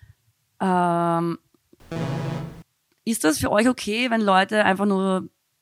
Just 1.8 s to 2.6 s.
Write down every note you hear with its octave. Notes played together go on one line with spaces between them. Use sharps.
A#2 C#3 E3